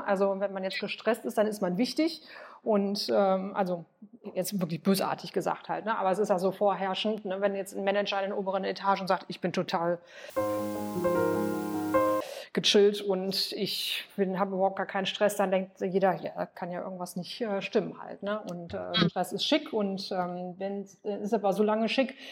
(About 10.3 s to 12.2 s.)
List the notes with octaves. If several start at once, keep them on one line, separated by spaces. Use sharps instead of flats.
G#2 C5
G#3
G#3
F3
C5
G#2 A#4
G#3
G#2
G#2
D#4 C5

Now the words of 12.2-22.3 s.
gechillt und ich habe überhaupt gar keinen Stress, dann denkt jeder, ja, kann ja irgendwas nicht äh, stimmen halt, ne? Und äh, Stress ist schick und ähm, wenn ist aber so lange schick,